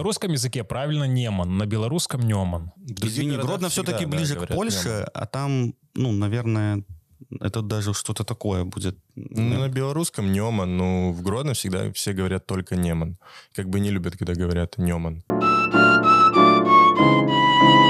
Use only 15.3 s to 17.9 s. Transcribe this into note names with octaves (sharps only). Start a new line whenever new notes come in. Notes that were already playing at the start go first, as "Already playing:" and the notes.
Already playing: A#2 F#3 A3 D4 F4
E6
A#2 F#3 A3 D4 F4 F6
E6
A#2 F#3 A3 D4 F4 D6
C#6
C#3 E3 G#3 C4 D#4 C6
B5
C#3 E3 G#3 C4 D#4